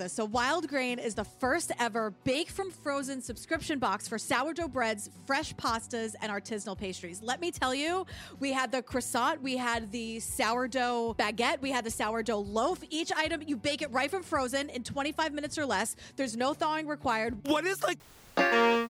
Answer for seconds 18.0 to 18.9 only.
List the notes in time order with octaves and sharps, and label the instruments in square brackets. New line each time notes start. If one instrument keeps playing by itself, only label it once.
[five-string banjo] C#4 F4 G4
[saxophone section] A#3